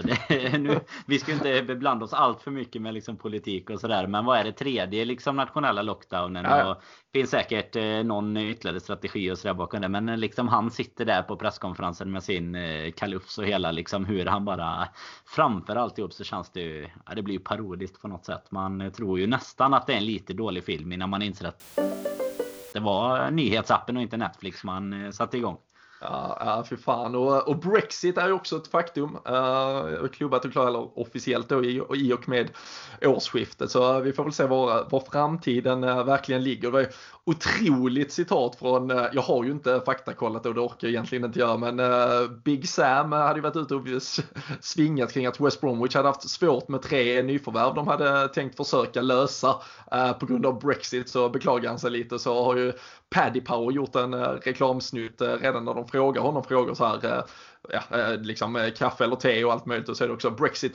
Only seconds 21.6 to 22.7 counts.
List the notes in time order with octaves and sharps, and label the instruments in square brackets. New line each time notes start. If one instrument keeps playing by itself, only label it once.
[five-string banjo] G3 B3 D4 D5
E5
D5
C5
B4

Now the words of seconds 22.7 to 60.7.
det var nyhetsappen och inte Netflix man eh, satte igång. Ja, ja för fan. Och, och, Brexit är ju också ett faktum. Uh, klubbat och klarat eller officiellt då i, i och med årsskiftet. Så vi får väl se var, var framtiden uh, verkligen ligger. Det var otroligt citat från, uh, jag har ju inte faktakollat och det orkar jag egentligen inte göra, men uh, Big Sam hade ju varit ute och svingat kring att West Bromwich hade haft svårt med tre nyförvärv de hade tänkt försöka lösa på grund av Brexit. Så beklagar han sig lite så har ju Paddy Power gjort en reklamsnutt redan när de frågar honom frågor så här, eh, ja, eh, liksom kaffe eller te och allt möjligt och så är det också Brexit